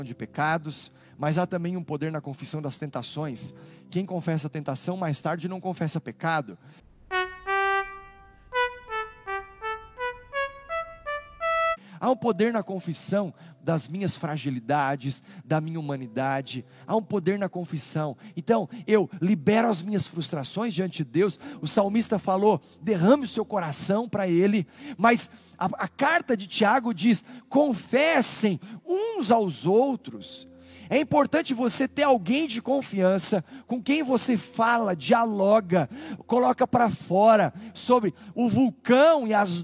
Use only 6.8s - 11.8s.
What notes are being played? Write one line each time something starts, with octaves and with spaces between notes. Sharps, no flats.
F#4
G4
B4
A4
G4
A4
B4
C#5
E5
D5
E5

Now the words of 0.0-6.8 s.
de pecados, mas há também um poder na confissão das tentações. Quem confessa a tentação mais tarde não confessa pecado.